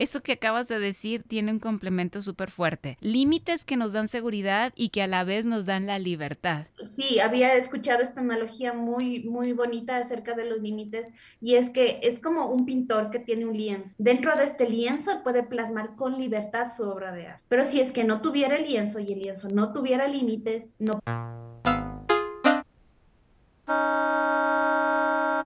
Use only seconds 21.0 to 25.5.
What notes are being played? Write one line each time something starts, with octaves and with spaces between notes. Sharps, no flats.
A#2
G#1 B3 F5 E6
F4 G#4
C4 D4 D#5 F5 F#6
C#4 D#4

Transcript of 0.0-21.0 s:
Eso que acabas de decir tiene un complemento súper fuerte. Límites que nos dan seguridad y que a la vez nos dan la libertad. Sí, había escuchado esta analogía muy, muy bonita acerca de los límites y es que es como un pintor que tiene un lienzo. Dentro de este lienzo puede plasmar con libertad su obra de arte. Pero si es que no tuviera el lienzo y el lienzo no tuviera límites, no